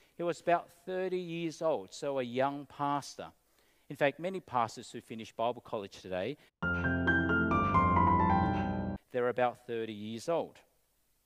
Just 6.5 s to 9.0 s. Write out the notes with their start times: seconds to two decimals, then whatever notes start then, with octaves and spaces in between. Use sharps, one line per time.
6.63 F2 F6
6.84 C3 G6
7.06 E3 G6
7.29 A3 F6
7.51 G1 D6
7.74 F2 C6
7.96 E3 B5
8.07 B5
8.18 G3 A5
8.30 G5
8.41 B1
8.63 B2